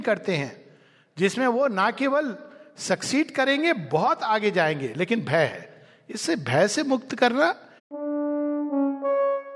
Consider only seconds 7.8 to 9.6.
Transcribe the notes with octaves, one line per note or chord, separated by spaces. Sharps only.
D4
C#4
C#5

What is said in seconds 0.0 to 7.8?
करते हैं, जिसमें वो ना केवल सक्सीड करेंगे, बहुत आगे जाएँगे, लेकिन भय है। इससे भय से मुक्त करना,